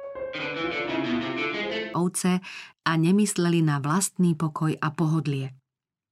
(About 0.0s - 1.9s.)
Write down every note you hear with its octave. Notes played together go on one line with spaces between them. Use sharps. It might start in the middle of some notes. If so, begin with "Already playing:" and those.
Already playing: C#5
C5
D#3
D3 B4
E3
F4
D3
D#4
C#3 E4
B2
F4
C3
D3
G#3
C5
A3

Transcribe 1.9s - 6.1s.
ovce a nemysleli na vlastný pokoj a pohodlie.